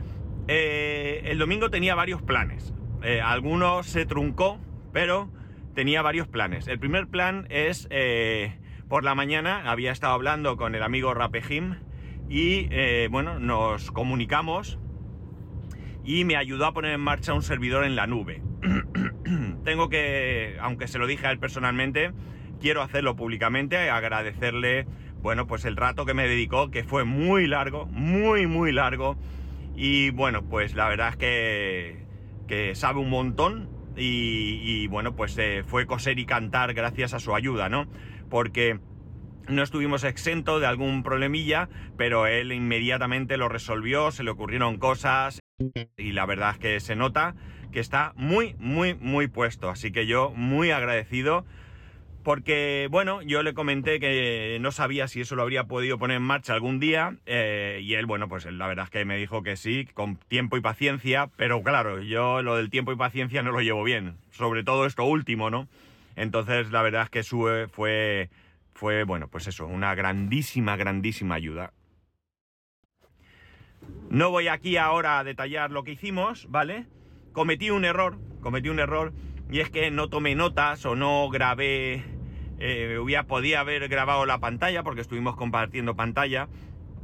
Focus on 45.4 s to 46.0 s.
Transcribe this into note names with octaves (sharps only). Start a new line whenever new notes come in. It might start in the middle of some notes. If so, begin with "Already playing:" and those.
C3
A#2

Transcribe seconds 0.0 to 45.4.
Eh, el domingo tenía varios planes. Eh, algunos se truncó, pero tenía varios planes. El primer plan es, eh, por la mañana había estado hablando con el amigo Rapejim y bueno, nos comunicamos y me ayudó a poner en marcha un servidor en la nube. Tengo que, aunque se lo dije a él personalmente, quiero hacerlo públicamente, agradecerle, bueno, pues el rato que me dedicó, que fue muy largo, muy, muy largo y bueno, pues la verdad es que, sabe un montón y, bueno, pues eh, fue coser y cantar gracias a su ayuda, ¿no? Porque no estuvimos exentos de algún problemilla, pero él inmediatamente lo resolvió, se le ocurrieron cosas